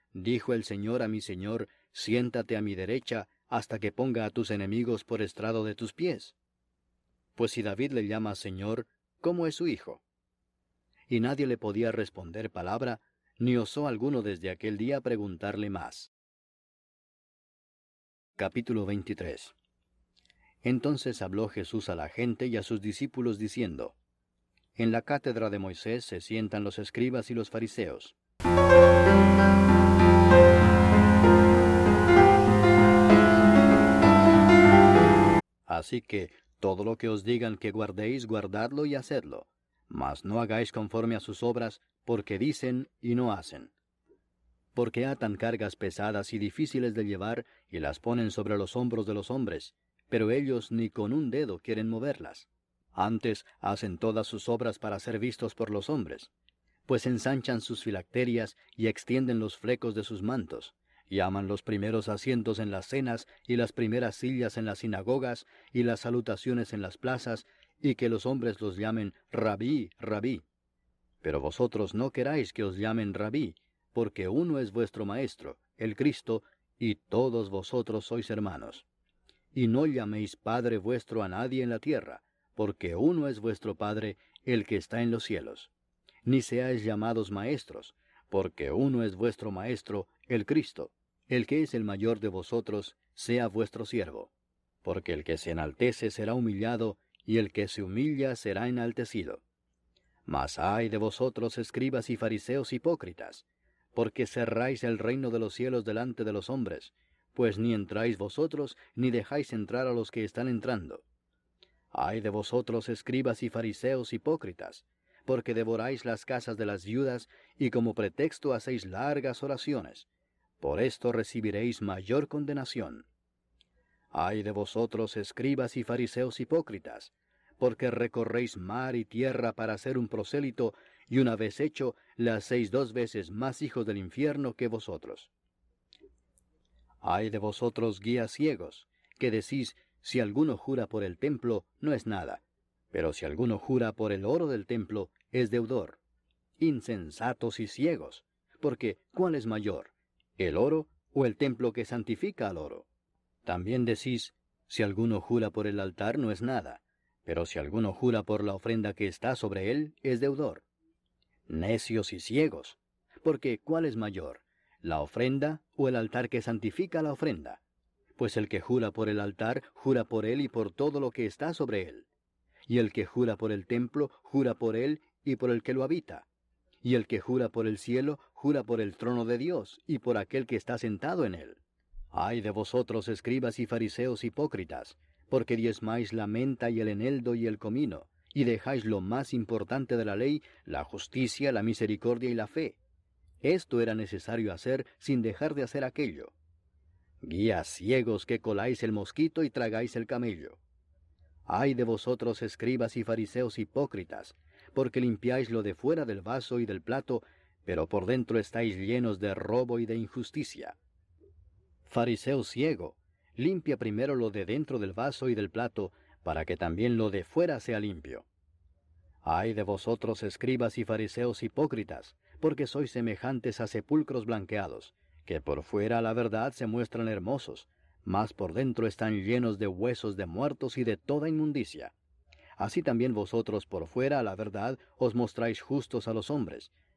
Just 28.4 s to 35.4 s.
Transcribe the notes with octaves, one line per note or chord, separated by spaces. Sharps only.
F2
C#5
C5
F2
C#5
G3
G3
F2
F2
G#2 C5
G#2
G#3
F3 A#4
G#2
G#3
F4
G#2 G4
G#2
F4
G#2
G#3 E4
G#3
C#4
G#3
G2 E4
E4
G2
F4
G2
G4
E3 G#4